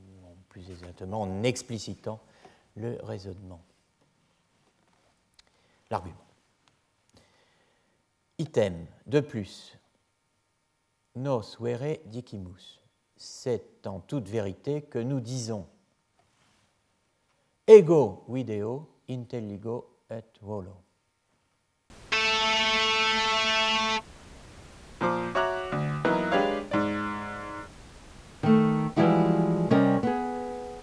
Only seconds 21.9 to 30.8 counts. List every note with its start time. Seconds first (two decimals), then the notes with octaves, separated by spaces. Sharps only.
22.13 A3 A4
25.01 A#2 F3 C5 D6
25.35 F#4 C#5 E5 A#5 D6 F#6
25.72 D2
26.05 E3 F#3 A#3 B3 D#4 E4
26.32 G#3 D4 G4 B4 C#5 F5
26.71 G#2 D5
28.43 D#3 A3
28.96 E3 F3 G3 G#3 E4 F#4
29.70 C3 G3 C#4 G4 A#4 D#5
30.03 B3 G#4